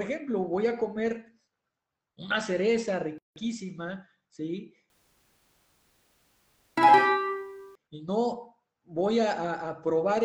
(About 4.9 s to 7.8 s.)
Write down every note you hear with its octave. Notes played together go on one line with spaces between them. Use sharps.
E4
G#5
C5
G4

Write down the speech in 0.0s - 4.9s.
ejemplo, voy a comer una cereza riquísima, ¿sí?